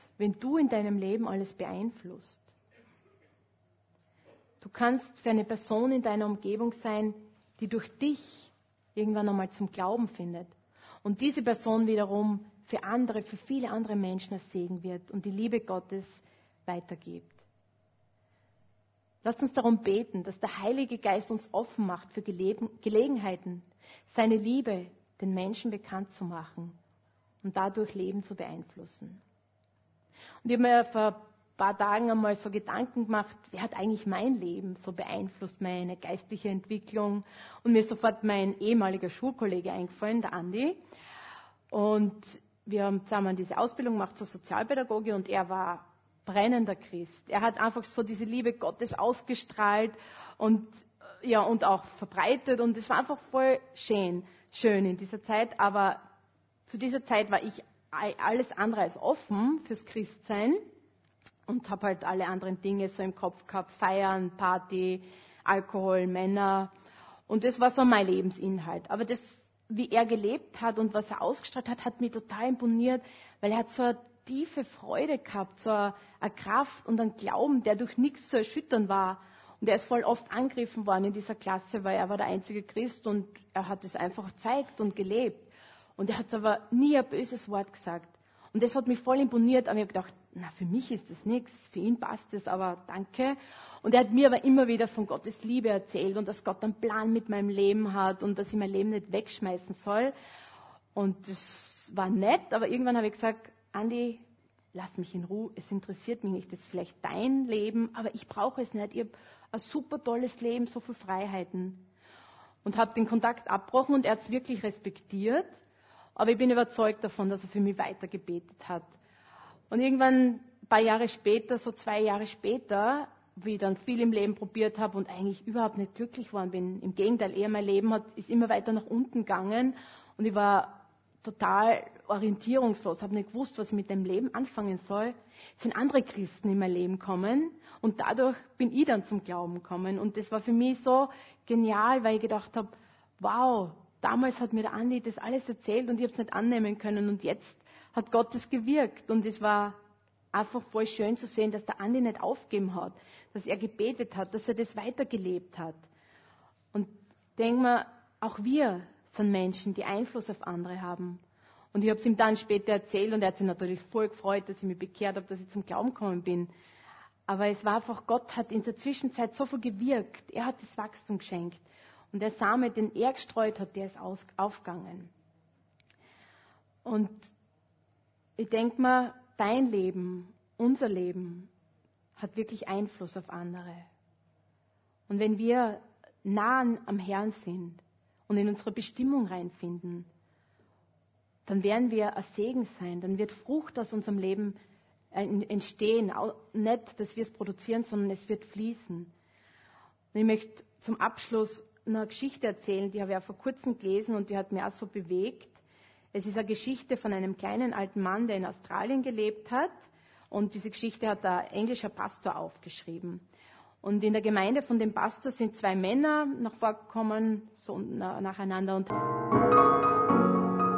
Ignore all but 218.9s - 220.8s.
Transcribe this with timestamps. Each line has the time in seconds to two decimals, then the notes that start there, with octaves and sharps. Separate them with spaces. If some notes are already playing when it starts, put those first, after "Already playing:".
Already playing: C2 A#2 G#3 D#4 C6
219.32 C#2 C#3 G#3 C#6
219.52 D#6
219.57 C#6
219.83 D#6
220.09 A#2 F#3 C#4 C#6
220.35 C#6
220.60 D#6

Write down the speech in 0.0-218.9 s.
wenn du in deinem Leben alles beeinflusst. Du kannst für eine Person in deiner Umgebung sein, die durch dich irgendwann einmal zum Glauben findet. Und diese Person wiederum für andere, für viele andere Menschen als Segen wird und die Liebe Gottes weitergibt. Lasst uns darum beten, dass der Heilige Geist uns offen macht für Gelegenheiten, seine Liebe den Menschen bekannt zu machen und dadurch Leben zu beeinflussen. Und ich habe mir vor ein paar Tagen einmal so Gedanken gemacht, wer hat eigentlich mein Leben so beeinflusst, meine geistliche Entwicklung? Und mir ist sofort mein ehemaliger Schulkollege eingefallen, der Andi. Und wir haben zusammen diese Ausbildung gemacht zur Sozialpädagoge und er war brennender Christ. Er hat einfach so diese Liebe Gottes ausgestrahlt und ja und auch verbreitet und es war einfach voll schön, schön in dieser Zeit. Aber zu dieser Zeit war ich alles andere als offen fürs Christsein und habe halt alle anderen Dinge so im Kopf gehabt, Feiern, Party, Alkohol, Männer und das war so mein Lebensinhalt. Aber das, wie er gelebt hat und was er ausgestrahlt hat, hat mich total imponiert, weil er hat so eine tiefe Freude gehabt, so eine, Kraft und einen Glauben, der durch nichts zu erschüttern war. Und er ist voll oft angegriffen worden in dieser Klasse, weil er war der einzige Christ und er hat es einfach gezeigt und gelebt. Und er hat aber nie ein böses Wort gesagt. Und das hat mich voll imponiert, aber ich habe gedacht, na, für mich ist das nichts, für ihn passt es, aber danke. Und er hat mir aber immer wieder von Gottes Liebe erzählt und dass Gott einen Plan mit meinem Leben hat und dass ich mein Leben nicht wegschmeißen soll. Und das war nett, aber irgendwann habe ich gesagt, Andi, lass mich in Ruhe, es interessiert mich nicht, das ist vielleicht dein Leben, aber ich brauche es nicht. Ich habe ein super tolles Leben, so viele Freiheiten. Und habe den Kontakt abgebrochen und er hat es wirklich respektiert aber ich bin überzeugt davon, dass er für mich weitergebetet hat. Und irgendwann, ein paar Jahre später, so zwei Jahre später, wie ich dann viel im Leben probiert habe und eigentlich überhaupt nicht glücklich geworden bin. Im Gegenteil, eher mein Leben hat, ist immer weiter nach unten gegangen und ich war total orientierungslos, habe nicht gewusst, was ich mit dem Leben anfangen soll, sind andere Christen in mein Leben gekommen und dadurch bin ich dann zum Glauben gekommen und das war für mich so genial, weil ich gedacht habe, wow, damals hat mir der Andi das alles erzählt und ich habe es nicht annehmen können und jetzt hat Gott es gewirkt und es war einfach voll schön zu sehen, dass der Andi nicht aufgeben hat, dass er gebetet hat, dass er das weitergelebt hat. Und denk mal, auch wir sind Menschen, die Einfluss auf andere haben. Und ich habe es ihm dann später erzählt und er hat sich natürlich voll gefreut, dass ich mich bekehrt habe, dass ich zum Glauben gekommen bin. Aber es war einfach, Gott hat in der Zwischenzeit so viel gewirkt. Er hat das Wachstum geschenkt. Und der Same, den er gestreut hat, der ist aufgegangen. Und ich denke mal, dein Leben, unser Leben, hat wirklich Einfluss auf andere. Und wenn wir nah am Herrn sind und in unsere Bestimmung reinfinden, dann werden wir ein Segen sein, dann wird Frucht aus unserem Leben entstehen. Nicht, dass wir es produzieren, sondern es wird fließen. Und ich möchte zum Abschluss eine Geschichte erzählen, die habe ich auch vor kurzem gelesen und die hat mich auch so bewegt. Es ist eine Geschichte von einem kleinen alten Mann, der in Australien gelebt hat. Und diese Geschichte hat ein englischer Pastor aufgeschrieben. Und in der Gemeinde von dem Pastor sind zwei Männer nach vorgekommen, so nacheinander, und